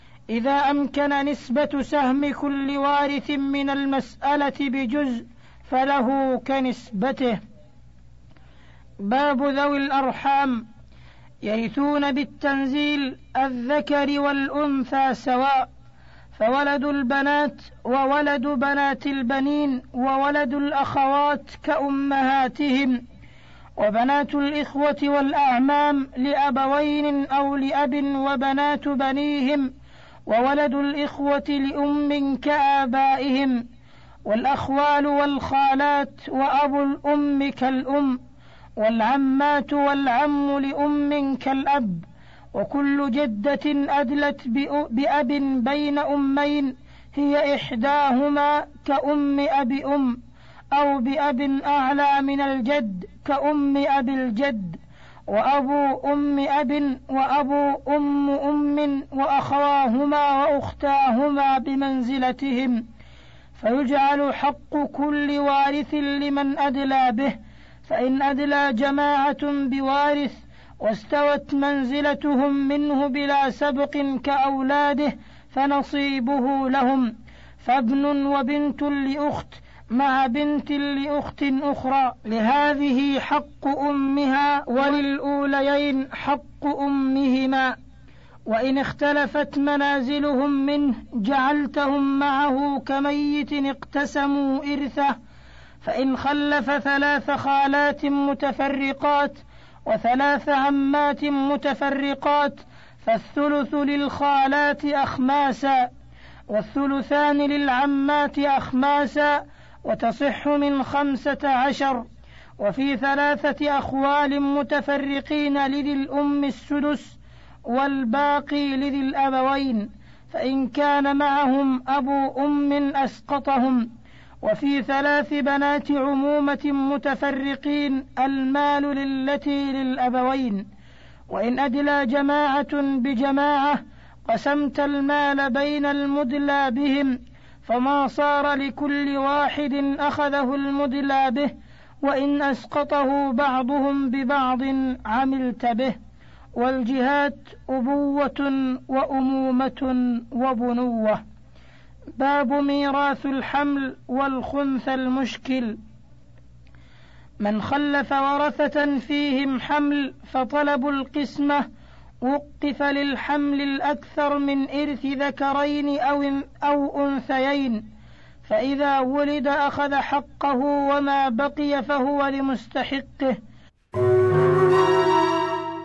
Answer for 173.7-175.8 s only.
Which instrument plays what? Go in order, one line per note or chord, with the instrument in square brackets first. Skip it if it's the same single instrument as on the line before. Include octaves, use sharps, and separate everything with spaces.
[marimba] G#2 D#5 [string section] B2 [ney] F#4
[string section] C3 [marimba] D#3 G4 G6
[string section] E4 A#5 [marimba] C6